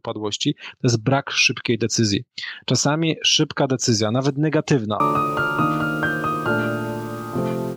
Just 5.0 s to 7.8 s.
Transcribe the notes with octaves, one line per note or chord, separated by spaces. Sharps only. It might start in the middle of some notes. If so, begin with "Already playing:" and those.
Already playing: D3 A3 D4 A#5 D6 D#6
D#6
F6
D#3 A#3 D4 D#6
F6
G6
D#6
A#2 A3 D4 F6
C3 F3 A3 C4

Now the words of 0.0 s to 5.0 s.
upadłości, to jest brak szybkiej decyzji. Czasami szybka decyzja, nawet negatywna,